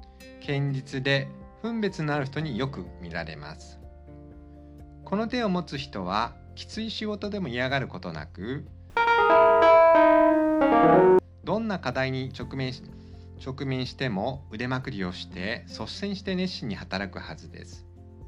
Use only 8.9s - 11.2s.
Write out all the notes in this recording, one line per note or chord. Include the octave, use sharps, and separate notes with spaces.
A#4
A#4
G#4
E4
E4
D#4
C#4
A#3
E3
F#3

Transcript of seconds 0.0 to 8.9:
堅実で分別のある人によく見られます。この手を持つ人はきつい仕事でも嫌がることなく